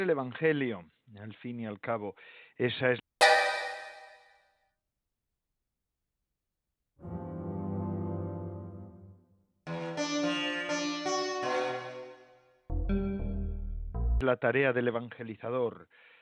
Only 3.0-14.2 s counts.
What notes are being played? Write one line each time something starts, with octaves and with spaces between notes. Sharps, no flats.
B4 D5 D#5 G5
E2 G2 F3
E2
D4
F3
D4
F#4
B2
E1
G3
D#1
A#1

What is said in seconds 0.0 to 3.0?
el Evangelio. Al fin y al cabo, esa es